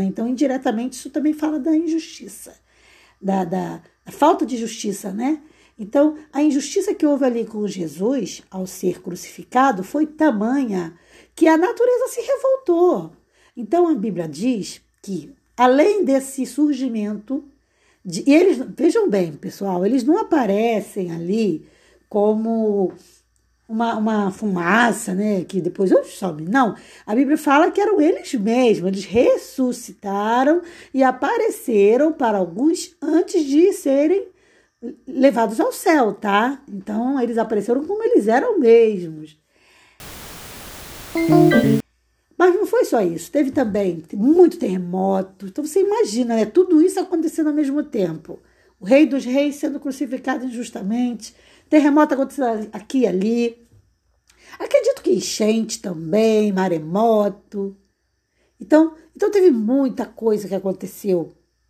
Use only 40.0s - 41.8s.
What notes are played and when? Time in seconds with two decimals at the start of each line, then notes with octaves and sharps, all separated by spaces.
41.15 E4 C7
41.28 D#3 D#4 F4
41.51 A3 A#3 C4 D5 G6 B6
41.63 C#3 A3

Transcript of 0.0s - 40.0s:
Então, indiretamente, isso também fala da injustiça, da, da, da falta de justiça, né? Então, a injustiça que houve ali com Jesus ao ser crucificado foi tamanha que a natureza se revoltou. Então a Bíblia diz que, além desse surgimento, de, e eles, vejam bem, pessoal, eles não aparecem ali como uma, uma fumaça, né? Que depois eu some. Não, a Bíblia fala que eram eles mesmos, eles ressuscitaram e apareceram para alguns antes de serem levados ao céu, tá? Então eles apareceram como eles eram mesmos.